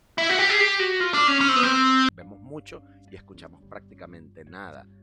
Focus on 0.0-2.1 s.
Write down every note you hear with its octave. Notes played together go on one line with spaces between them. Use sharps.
E4
F#4
G4
G#4
G4
F#4
F4
D4
C#4
C#4
C4
B3
C4